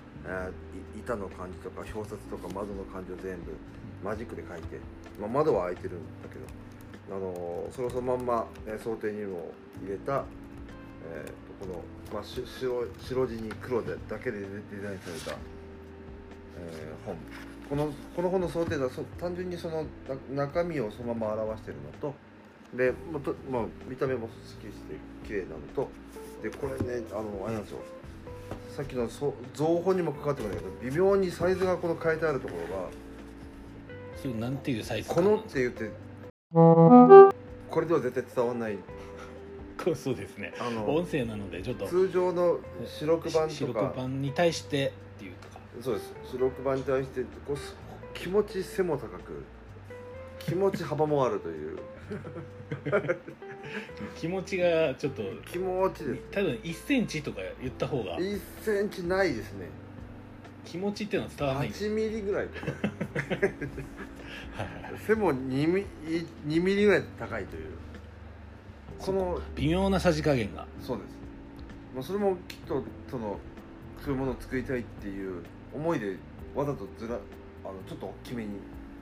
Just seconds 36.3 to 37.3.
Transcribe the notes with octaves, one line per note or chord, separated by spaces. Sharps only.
E3
E3
B3
G4